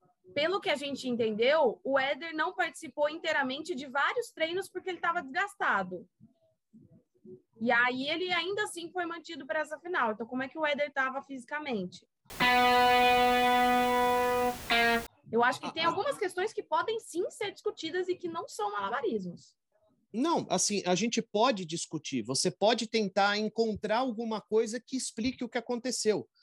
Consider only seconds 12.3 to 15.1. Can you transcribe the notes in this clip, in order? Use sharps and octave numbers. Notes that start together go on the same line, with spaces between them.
B3
A#3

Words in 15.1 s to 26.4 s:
Eu acho que tem algumas questões que podem sim ser discutidas e que não são malabarismos. Não, assim, a gente pode discutir. Você pode tentar encontrar alguma coisa que explique o que aconteceu.